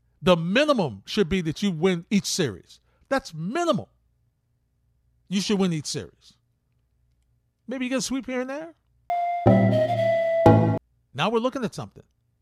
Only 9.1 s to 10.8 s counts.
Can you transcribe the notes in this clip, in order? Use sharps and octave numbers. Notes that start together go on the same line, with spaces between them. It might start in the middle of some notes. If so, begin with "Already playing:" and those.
Already playing: F5
A#2 G3 C4 E5
D#5
F5
E5
A2 E3 A3 C#4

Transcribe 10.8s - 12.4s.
Now we're looking at something.